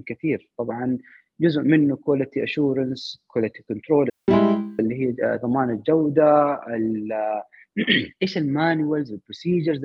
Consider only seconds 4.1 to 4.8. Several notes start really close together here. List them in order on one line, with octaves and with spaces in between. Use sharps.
G3 E4 G#3